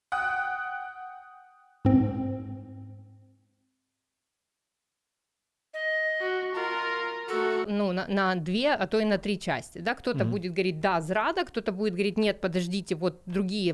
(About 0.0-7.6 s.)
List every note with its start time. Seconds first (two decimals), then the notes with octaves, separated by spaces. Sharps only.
0.12 F#5 G5 D#6 F#6
1.85 G#2 C4
5.74 D#5
6.21 F#4
6.55 F4 A#4
7.28 A3 F#4 A4